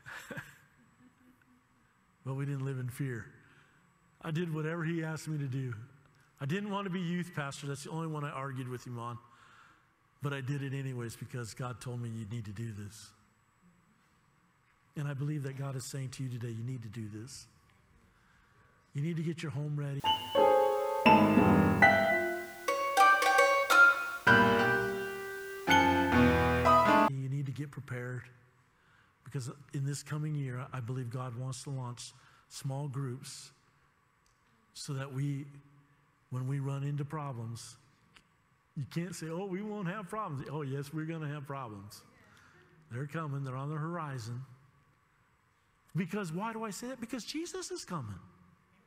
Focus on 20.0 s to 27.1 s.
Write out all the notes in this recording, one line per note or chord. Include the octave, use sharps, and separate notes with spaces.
A5 F7 F#7
G#4 A4 C5 C#5
G#1 G#3 A3 A5 B5 E7
E1 G2
E5 F5 G5 F#6 B6
F4
C#5
D5 G5
C#5 G5
C#5
F4 E6 F6
B1 A#2 G3 B5 F#6 G6
G4
F#2 F3 A5 F#6 C#7 G7
E2 B2
E5 B5 D#6
G#3 A3 D4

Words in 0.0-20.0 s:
but we didn't live in fear. I did whatever he asked me to do. I didn't want to be youth pastor. That's the only one I argued with him on. But I did it anyways because God told me you need to do this. And I believe that God is saying to you today, you need to do this. You need to get your home ready.